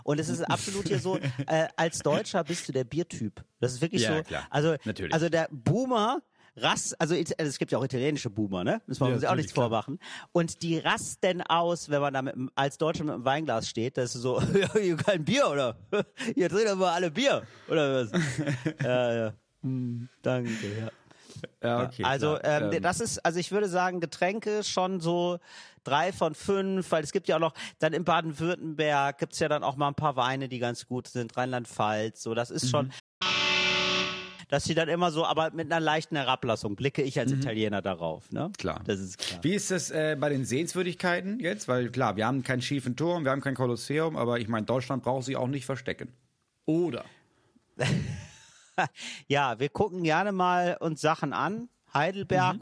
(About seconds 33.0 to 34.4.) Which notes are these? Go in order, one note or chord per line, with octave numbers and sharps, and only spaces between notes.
F#3 D4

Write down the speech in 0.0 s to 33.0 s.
Und es ist absolut hier so, äh, als Deutscher bist du der Biertyp. Das ist wirklich ja, so. Klar. Also, Natürlich. also der Boomer Rass, also, also es gibt ja auch italienische Boomer, ne? Müssen wir ja, uns auch nichts vormachen. Und die rasten aus, wenn man da mit, als Deutscher mit einem Weinglas steht, das ist so, ja, hier kein Bier, oder? Hier drin haben wir alle Bier, oder was? ja, ja. Hm, danke, ja. Ja, okay. Also ähm, ähm, das ist, also ich würde sagen, Getränke schon so drei von fünf, weil es gibt ja auch noch, dann in Baden-Württemberg gibt's ja dann auch mal ein paar Weine, die ganz gut sind, Rheinland-Pfalz, so, das ist schon, mhm.